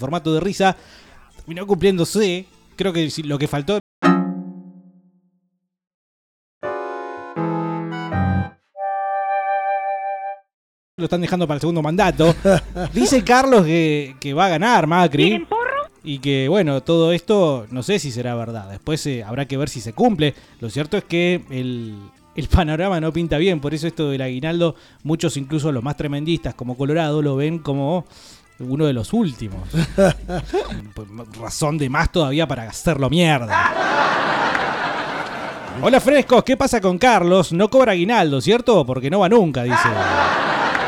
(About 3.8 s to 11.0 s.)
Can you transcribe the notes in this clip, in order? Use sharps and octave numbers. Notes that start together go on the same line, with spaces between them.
F3 F#3 C#4 F4 D#5 E6
C#4 F4 F#4 G#4 B4 D5
E3 G#3 G#4 A4 C5
F#5 B5
C2 F#2 C4 D#5 G5
D5 G5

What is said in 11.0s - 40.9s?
lo están dejando para el segundo mandato. Dice Carlos que, que va a ganar Macri. Y que, bueno, todo esto no sé si será verdad. Después eh, habrá que ver si se cumple. Lo cierto es que el, el panorama no pinta bien. Por eso esto del aguinaldo, muchos incluso los más tremendistas como Colorado lo ven como uno de los últimos. Razón de más todavía para hacerlo mierda. Hola frescos, ¿qué pasa con Carlos? No cobra aguinaldo, ¿cierto? Porque no va nunca, dice.